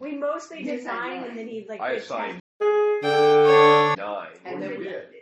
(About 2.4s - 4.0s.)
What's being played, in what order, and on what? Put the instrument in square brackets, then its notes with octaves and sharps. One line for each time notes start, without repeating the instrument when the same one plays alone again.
[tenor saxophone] G#4
[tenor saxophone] D3 [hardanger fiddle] G5
[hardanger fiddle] D4 C#5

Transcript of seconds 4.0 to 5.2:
nine. And Well, then we we, did.